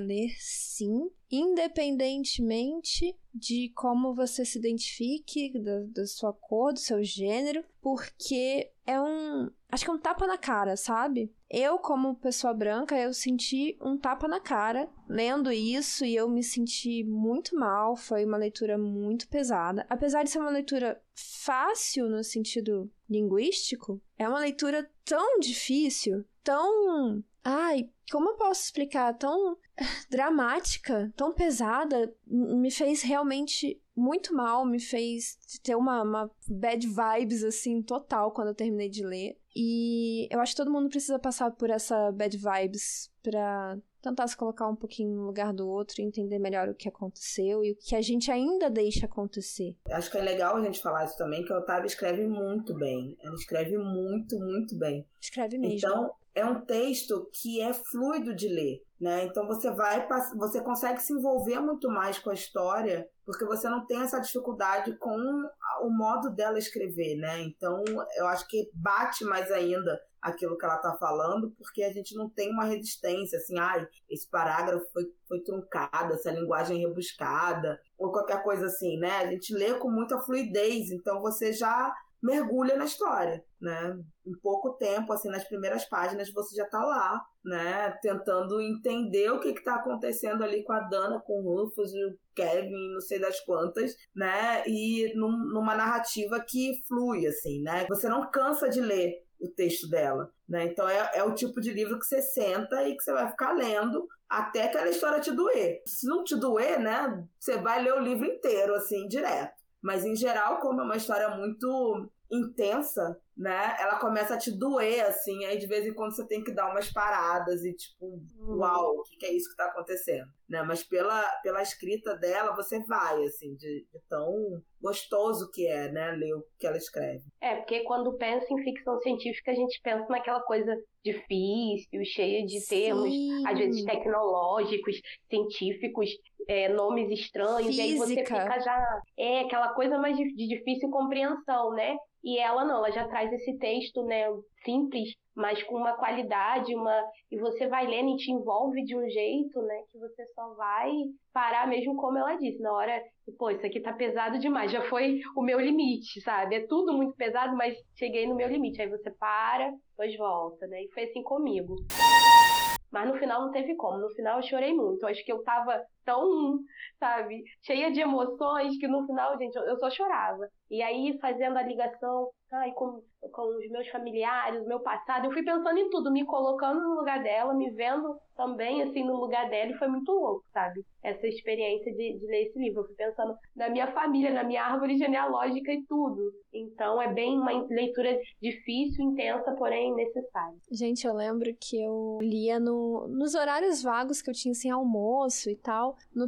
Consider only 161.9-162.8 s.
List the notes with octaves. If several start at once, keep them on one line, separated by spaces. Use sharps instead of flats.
A#5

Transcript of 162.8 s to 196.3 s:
Mas no final não teve como. No final eu chorei muito. Eu acho que eu tava tão, sabe, cheia de emoções que no final, gente, eu só chorava. E aí fazendo a ligação ai, com, com os meus familiares, o meu passado. Eu fui pensando em tudo, me colocando no lugar dela, me vendo também, assim, no lugar dela, e foi muito louco, sabe? Essa experiência de, de ler esse livro. Eu fui pensando na minha família, na minha árvore genealógica e tudo. Então é bem uma leitura difícil, intensa, porém necessária. Gente, eu lembro que eu lia no, nos horários vagos que eu tinha, assim, almoço e tal, no